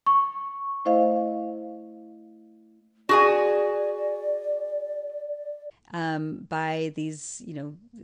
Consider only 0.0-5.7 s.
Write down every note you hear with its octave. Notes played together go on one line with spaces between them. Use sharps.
C#6
A3 E4 C5 D#5 F5
F#4 G#4 D5 G#5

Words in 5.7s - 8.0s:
um, by these, you know,